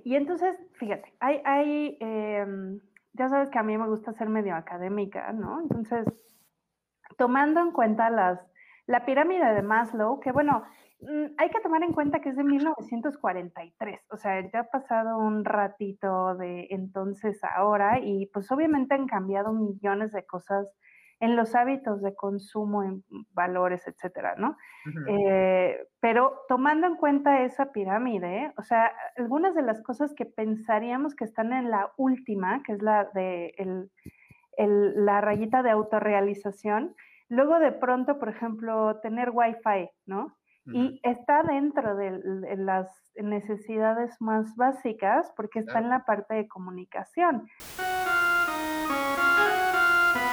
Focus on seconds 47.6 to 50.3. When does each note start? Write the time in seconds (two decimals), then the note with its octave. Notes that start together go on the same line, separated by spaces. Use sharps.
47.79 F#4
48.06 F4
48.48 D#4
48.90 C#4
49.17 F4
49.37 G#4
49.46 F#4
49.74 F4
50.15 B3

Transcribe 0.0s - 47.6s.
Y entonces, fíjate, hay, em, ya sabes que a mí me gusta ser medio académica, ¿no? Entonces, tomando en cuenta las, la pirámide de Maslow, que bueno, hay que tomar en cuenta que es de 1943, o sea, ya ha pasado un ratito de entonces a ahora y pues obviamente han cambiado millones de cosas en los hábitos de consumo, en valores, etcétera, ¿no? Eh, pero tomando en cuenta esa pirámide, o sea, algunas de las cosas que pensaríamos que están en la última, que es la de la rayita de autorrealización, luego de pronto, por ejemplo, tener Wi-Fi, ¿no? Y está dentro de, las necesidades más básicas porque está en la parte de comunicación